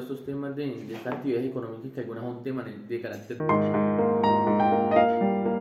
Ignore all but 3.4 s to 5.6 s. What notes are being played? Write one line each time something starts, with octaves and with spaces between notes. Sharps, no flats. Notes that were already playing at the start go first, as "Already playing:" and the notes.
Already playing: D#3
G#2 C6
G#2
A#3
G#2 A#5
G#2
G5
A#3
D#5
A#3 F5
G3
A#3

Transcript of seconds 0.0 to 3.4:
estos temas de, de estas actividades económicas que algunas son temas de carácter